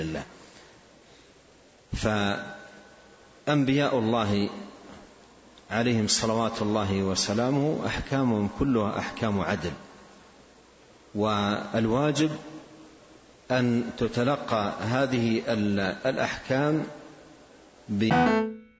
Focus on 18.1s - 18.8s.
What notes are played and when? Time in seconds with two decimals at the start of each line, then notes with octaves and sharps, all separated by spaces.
18.11 E2 B3
18.26 A3